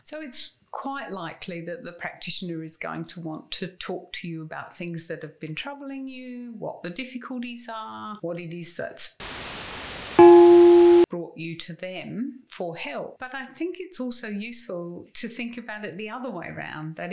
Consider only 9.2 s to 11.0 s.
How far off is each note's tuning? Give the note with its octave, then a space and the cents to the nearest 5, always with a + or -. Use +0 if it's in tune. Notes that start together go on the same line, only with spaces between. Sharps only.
F4 -10 G#5 +30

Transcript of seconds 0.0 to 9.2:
So it's quite likely that the practitioner is going to want to talk to you about things that have been troubling you, what the difficulties are, what it is that's